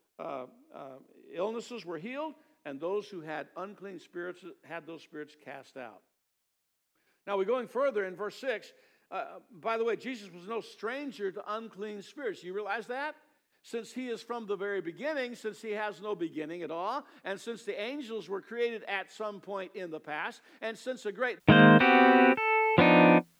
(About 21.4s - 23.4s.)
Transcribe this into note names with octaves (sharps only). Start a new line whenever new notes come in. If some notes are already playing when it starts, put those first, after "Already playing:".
D#3 G#3 A#3 C5
B3 C4 F#4 G4
A4
F3 B3 D4 D#4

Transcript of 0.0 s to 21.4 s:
uh, uh, illnesses were healed, and those who had unclean spirits had those spirits cast out. Now, we're going further in verse 6. Uh, by the way, Jesus was no stranger to unclean spirits. You realize that? since he is from the very beginning, since he has no beginning at all, and since the angels were created at some point in the past, and since a great